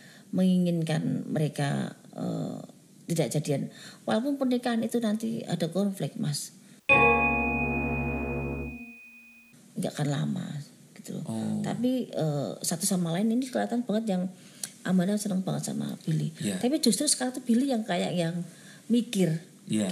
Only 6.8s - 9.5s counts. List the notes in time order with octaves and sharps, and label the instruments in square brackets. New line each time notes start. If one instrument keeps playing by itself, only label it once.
[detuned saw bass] C#2 [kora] A#3 B3 C#4 [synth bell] D#7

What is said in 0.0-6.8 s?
menginginkan mereka eh, tidak jadian walaupun pernikahan itu nanti ada konflik mas